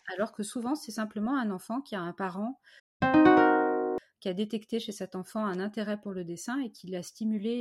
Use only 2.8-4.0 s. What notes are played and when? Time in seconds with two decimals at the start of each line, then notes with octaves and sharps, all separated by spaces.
3.02 C4
3.14 D#4
3.25 F#4
3.37 A#4